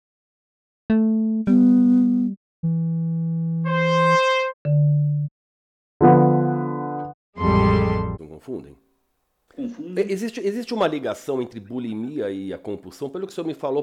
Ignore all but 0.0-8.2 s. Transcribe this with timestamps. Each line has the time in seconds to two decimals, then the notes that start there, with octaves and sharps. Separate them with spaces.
0.90 A3
1.47 G3 B3
2.63 E3
3.67 C5
4.65 D3
6.01 D3 F3 B3
7.39 A1 F2 G3 G#3 A4 C6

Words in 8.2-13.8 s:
não confundem? Confundem. Existe, existe uma ligação entre bulimia e a compulsão? Pelo que o senhor me falou,